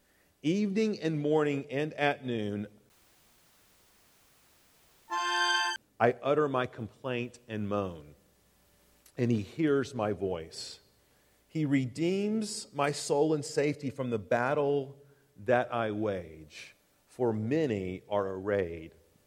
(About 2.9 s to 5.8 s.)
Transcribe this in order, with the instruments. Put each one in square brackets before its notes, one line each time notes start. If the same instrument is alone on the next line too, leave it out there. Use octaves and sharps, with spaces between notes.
[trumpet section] F4 A5 [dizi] C6 [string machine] G6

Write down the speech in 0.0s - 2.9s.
Evening and morning and at noon,